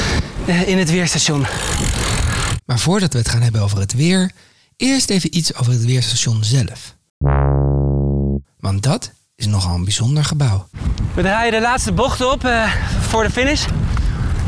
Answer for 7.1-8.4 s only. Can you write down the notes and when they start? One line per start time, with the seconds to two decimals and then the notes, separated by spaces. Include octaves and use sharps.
7.21 C#2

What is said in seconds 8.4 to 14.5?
Want dat is nogal een bijzonder gebouw. We draaien de laatste bocht op eh, voor de finish.